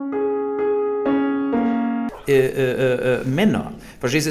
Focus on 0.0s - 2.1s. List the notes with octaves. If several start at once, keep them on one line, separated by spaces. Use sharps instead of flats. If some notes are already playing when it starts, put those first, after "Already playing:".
Already playing: C#4
G#4
G#4
C#4
A#3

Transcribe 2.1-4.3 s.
äh, äh, äh, Männer. Verstehst du?